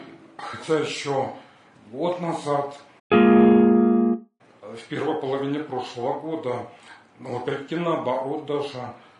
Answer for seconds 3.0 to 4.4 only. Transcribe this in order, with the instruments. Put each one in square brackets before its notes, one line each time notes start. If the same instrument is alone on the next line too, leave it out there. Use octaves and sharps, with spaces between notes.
[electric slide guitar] G#3 A#3 F4 G#4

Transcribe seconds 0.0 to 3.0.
Хотя еще год назад,